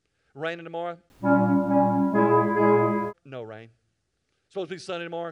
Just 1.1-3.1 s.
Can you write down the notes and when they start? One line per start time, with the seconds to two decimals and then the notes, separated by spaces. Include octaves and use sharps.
1.20 A#2 G3 C#4
1.65 A#2 G3 C#4
2.11 A#2 G#3 E4 G#4
2.56 A#2 G#3 E4 G#4